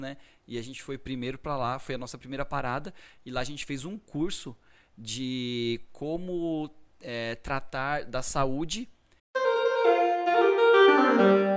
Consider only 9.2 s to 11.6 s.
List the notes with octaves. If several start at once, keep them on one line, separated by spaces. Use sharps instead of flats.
C5
A#4
A#4
C5
A#4
F4
F4
A#4
G4
A#4
G4
D4
C4
A#3
G3